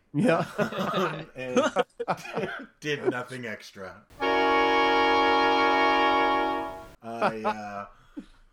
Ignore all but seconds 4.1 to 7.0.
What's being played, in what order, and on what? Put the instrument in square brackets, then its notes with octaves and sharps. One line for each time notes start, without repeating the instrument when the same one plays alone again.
[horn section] C#4 E4 F#4 A#4 C#5 D5